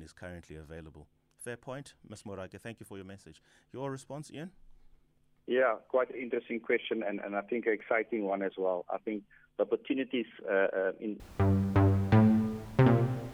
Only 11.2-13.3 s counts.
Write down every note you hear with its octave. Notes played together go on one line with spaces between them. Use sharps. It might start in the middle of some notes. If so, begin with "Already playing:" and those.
G2
G2
A2
C3
A#2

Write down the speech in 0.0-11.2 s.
is currently available? Fair point, Ms. Morake. Thank you for your message. Your response, Ian? Yeah, quite an interesting question, and, and I think an exciting one as well. I think the opportunities uh, uh, in,